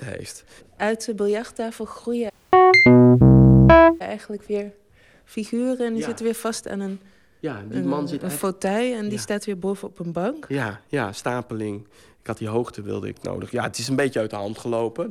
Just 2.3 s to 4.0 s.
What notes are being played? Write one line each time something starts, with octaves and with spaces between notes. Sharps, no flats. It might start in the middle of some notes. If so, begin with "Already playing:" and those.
F#4
C7
B2
C2
E4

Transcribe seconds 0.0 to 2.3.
heeft. Uit de biljarttafel groeien